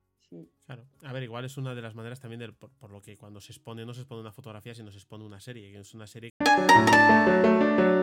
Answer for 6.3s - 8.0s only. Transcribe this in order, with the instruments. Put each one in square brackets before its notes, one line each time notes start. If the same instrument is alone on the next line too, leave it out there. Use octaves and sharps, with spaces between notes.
[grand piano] D4
[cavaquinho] G#5
[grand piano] F#3
[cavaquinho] A#5
[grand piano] A2
[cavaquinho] A#5
[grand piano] D4 [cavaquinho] A5
[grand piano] A3
F#3
A3
D4
F#3